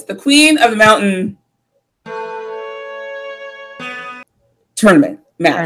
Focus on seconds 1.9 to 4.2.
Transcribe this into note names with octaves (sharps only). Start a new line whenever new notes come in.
A3 B4
C#5
B3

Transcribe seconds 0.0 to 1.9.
The Queen of the Mountain